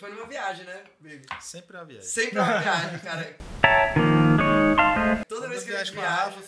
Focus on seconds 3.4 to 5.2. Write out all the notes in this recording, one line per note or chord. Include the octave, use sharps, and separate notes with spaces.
C#5 E5 G5 A5 A#5
D#3 F3 A#3
G#3 D#4 C#5
F5 A5 C6
G#3 A3 C5 D#5